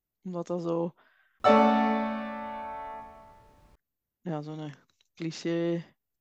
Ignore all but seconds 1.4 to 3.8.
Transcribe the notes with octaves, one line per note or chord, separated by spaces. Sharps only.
A3 C#4 A4 D5 F#5 E6